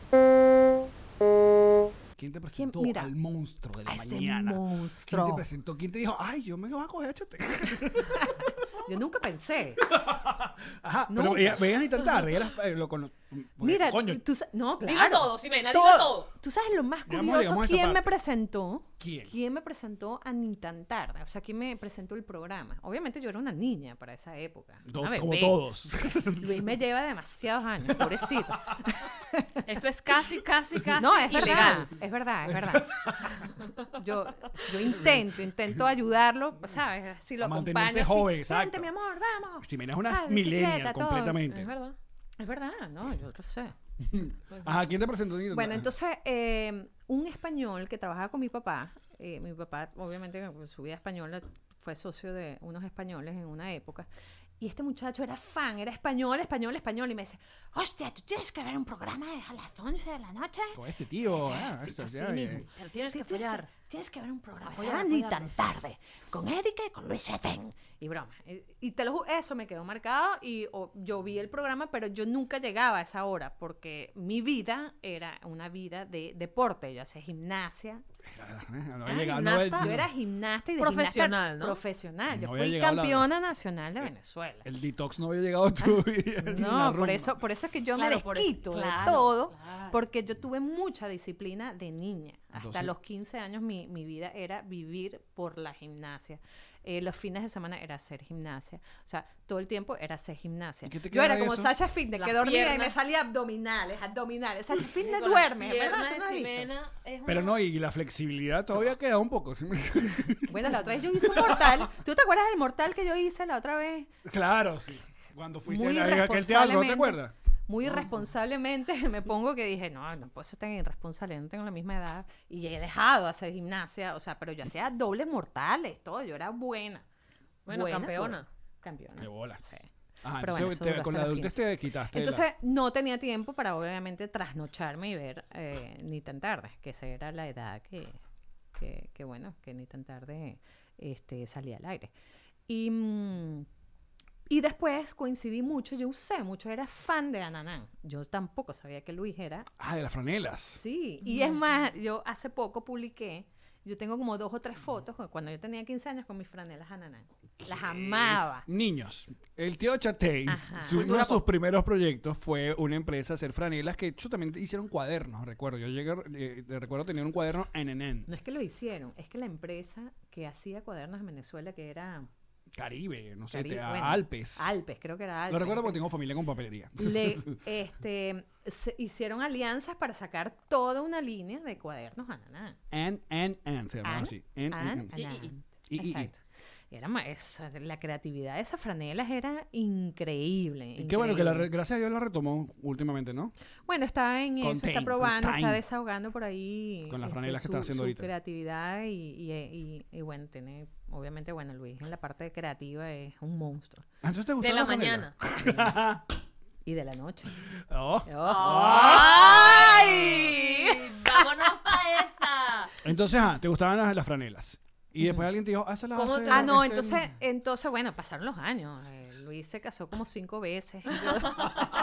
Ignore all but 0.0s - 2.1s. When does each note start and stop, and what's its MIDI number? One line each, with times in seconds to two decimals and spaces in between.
0.13 0.83 60
1.21 1.83 56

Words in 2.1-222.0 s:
¿Quién te presentó Mira, al monstruo de la a ese mañana? monstruo. ¿Quién te presentó? ¿Quién te dijo, ay, yo me voy a coger a Chate? yo nunca pensé. Ajá, pero Nunca. veía- veías tarde, era, eh, lo porque, Mira, coño, tú sa- no, claro. todo, Ximena, dilo todo. Tú sabes lo más curioso, ¿quién me presentó? ¿Quién? me presentó a Ni tan tarde? O sea, ¿quién me presentó el programa? Obviamente yo era una niña para esa época. una como todos. Luis me lleva demasiados años, pobrecito. Esto es casi, casi, casi No, es ilegal. verdad, es verdad, es verdad. Yo, yo intento, intento ayudarlo, ¿sabes? Si lo A acompaño. joven, así, exacto. "Vente, mi amor, vamos. Ximena es una ¿Sabes? millennial Bicicleta, todo". completamente. Es verdad. Es verdad, no, yo lo sé. Ajá, ¿quién te presentó? Bueno, entonces, eh, un español que trabajaba con mi papá, eh, mi papá, obviamente, pues, su vida española, fue socio de unos españoles en una época. Y este muchacho era fan, era español, español, español. Y me dice, hostia, tú tienes que ver un programa a las 11 de la noche. Con este tío. Sí, ah, sí, ya, mismo. eh. Pero tienes que follar. Tienes que ver un programa. A Se follar, llama a Ni follar. tan tarde. Con Erika y con Luis Eten. Y broma. Y, y te lo eso me quedó marcado. Y o, yo vi el programa, pero yo nunca llegaba a esa hora. Porque mi vida era una vida de deporte. Yo hacía gimnasia. Era, no Ah, había llegado, gimnasta. no, Yo era gimnasta y de Profesional, gimnasta ¿no? Profesional. Yo No había fui llegado la- campeona nacional de Venezuela. El detox no había llegado a tu vida. ni la No, por eso, por eso es que yo Claro, me por eso- desquito de claro, todo, claro. porque yo tuve mucha disciplina de niña. Hasta los 15 años mi, mi vida era vivir por la gimnasia. Eh, los fines de semana era hacer gimnasia. O sea, todo el tiempo era hacer gimnasia. ¿Y qué te Yo era como eso? Sasha Fitness, que dormía y me salía abdominales, abdominales. Sasha Fitness duerme, ¿verdad? Pero no, y la flexibilidad todavía queda un poco. Bueno, la otra vez yo hice un mortal. ¿Tú te acuerdas del mortal que yo hice la otra vez? claro, sí. Cuando fuiste muy a aquel teatro, ¿no te acuerdas? Muy irresponsablemente me pongo que dije, no, no puedo ser tan irresponsable, no tengo la misma edad. Y he dejado de hacer gimnasia, o sea, pero yo hacía dobles mortales, todo, yo era buena. Bueno, campeona. buena. Campeona. De bolas. Sí. Ajá, Pero entonces bueno, eso te- dura con la adultez 15. te quitaste. la- Entonces no tenía tiempo para obviamente trasnocharme y ver eh, ni tan tarde, que esa era la edad que, que, que, bueno, que ni tan tarde este, salía al aire. Y, mm, Y después coincidí mucho, yo usé mucho, era fan de Ananán. Yo tampoco sabía que Luis era. Ah, de las franelas. Sí, y es más, yo hace poco publiqué, yo tengo como dos o tres fotos cu- cuando yo tenía 15 años con mis franelas Ananán. Las amaba. Niños, el tío Chatey, Ajá. su- uno Cultura de sus primeros proyectos fue una empresa a hacer franelas que ellos también hicieron cuadernos, recuerdo. Yo llegué, eh, recuerdo tener un cuaderno NNN, No es que lo hicieron, es que la empresa que hacía cuadernos en Venezuela, que era... Caribe, no sé, Caribe, te- bueno, Alpes. Alpes, creo que era Alpes. Lo recuerdo porque tengo familia con papelería. le este, se hicieron alianzas para sacar toda una línea de cuadernos Ananá. N, N, N, se llamaba An- así. An- N, N. Y- y- anan. y- y- y. Exacto. Era esa- la creatividad de esas franelas era increíble. Y Qué bueno que la, gracias a Dios la retomó últimamente, ¿no? Bueno, está en eso, está probando, contain. está desahogando por ahí. Con las este, franelas que está haciendo su ahorita. creatividad y, y, y- y bueno, tiene, obviamente, bueno, Luis en la parte creativa es un monstruo. Ah, Entonces te gustó De la mañana. Y de la noche. Oh. ¡Ay! ¡Vámonos para esa! Entonces, ah, te gustaban las, las franelas. Y después alguien te dijo, ah, se las ¿Cómo hace, te- Ah, no, este, entonces, entonces, bueno, pasaron los años. Eh, Luis se casó como cinco veces.